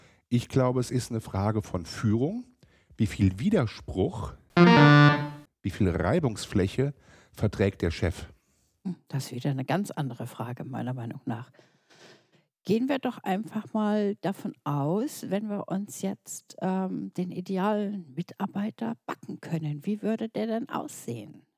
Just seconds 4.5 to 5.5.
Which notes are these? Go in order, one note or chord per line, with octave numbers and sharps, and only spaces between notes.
F3
A#3
D3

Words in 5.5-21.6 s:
wie viel Reibungsfläche verträgt der Chef? Das ist wieder eine ganz andere Frage, meiner Meinung nach. Gehen wir doch einfach mal davon aus, wenn wir uns jetzt ähm, den idealen Mitarbeiter backen können, wie würde der denn aussehen?